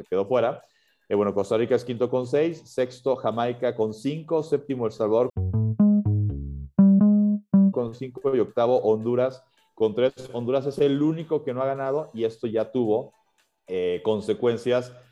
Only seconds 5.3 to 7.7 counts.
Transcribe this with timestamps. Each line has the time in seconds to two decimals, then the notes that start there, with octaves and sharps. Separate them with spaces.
5.37 F#2
5.54 A2
5.80 G#3
6.05 G#2
6.30 C#2
6.79 G3
7.01 G#3
7.54 G3